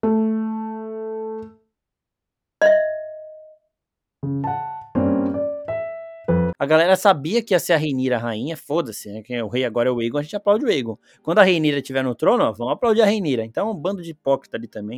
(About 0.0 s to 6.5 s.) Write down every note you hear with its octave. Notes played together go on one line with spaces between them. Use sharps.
A3
D#5 E5
C#3
F#5 A5
G2 A#3 C4 C#4
D5
E5
F2 B4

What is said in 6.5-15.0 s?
A galera sabia que ia ser a Rhaenyra a rainha, foda-se, né? Quem é o rei agora é o Aegon, a gente aplaude o Aegon. Quando a Rhaenyra estiver no trono, ó, vamos aplaudir a Rhaenyra. Então, um bando de hipócrita ali também.